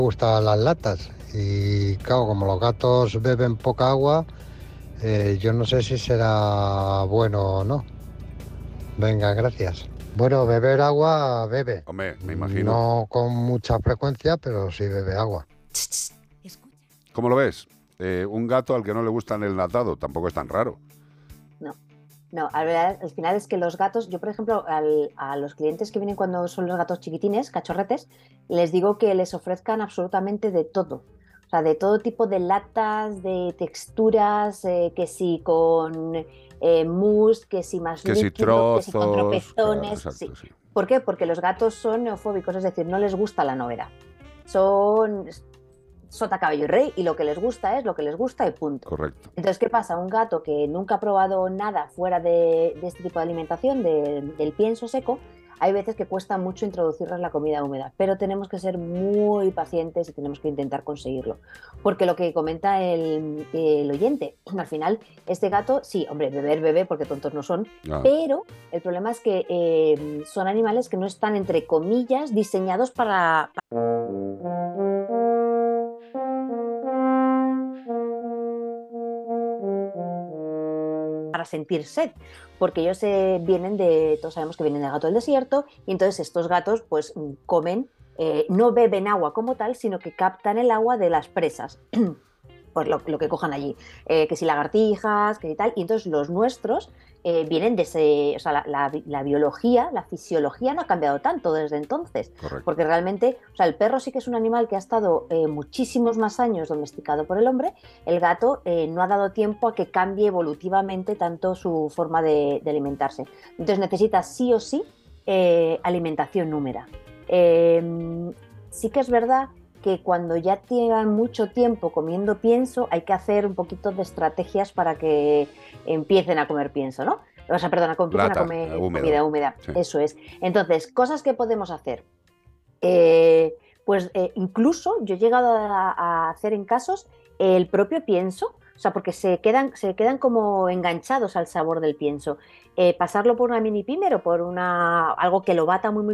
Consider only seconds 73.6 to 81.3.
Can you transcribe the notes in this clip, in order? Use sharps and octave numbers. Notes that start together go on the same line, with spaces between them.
A#2
G2
F3
G3
A#3
C4
A#3
C4
A#3
A#3
A#3
A#3
G3
F3
D#3